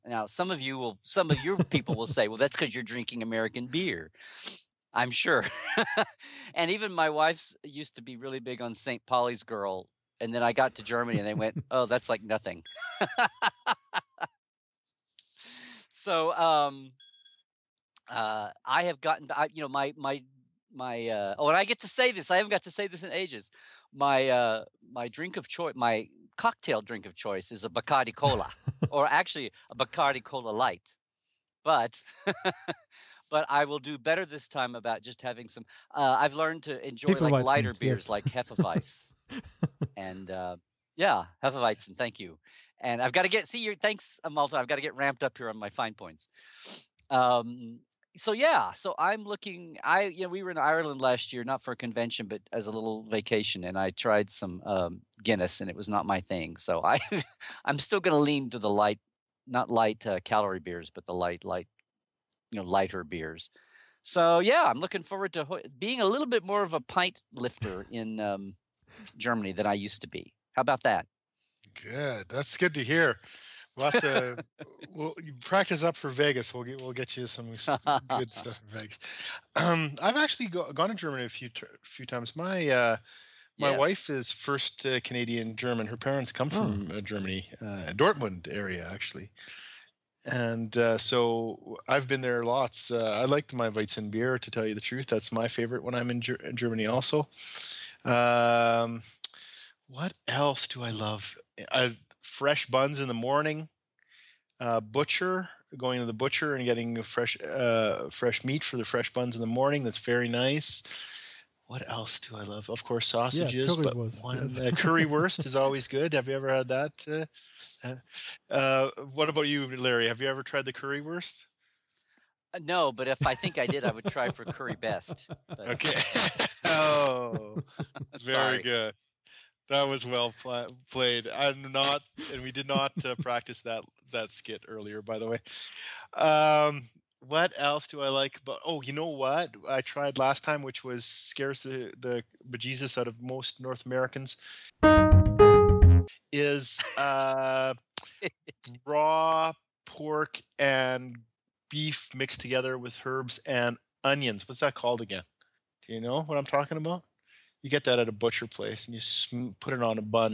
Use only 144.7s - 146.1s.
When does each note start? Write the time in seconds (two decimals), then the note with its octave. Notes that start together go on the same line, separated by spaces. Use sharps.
144.83 F#2 D#4
144.97 F#2
145.12 F#2
145.26 G#2
145.39 G#2 G#4
145.54 F#2
145.69 F#2
145.82 F2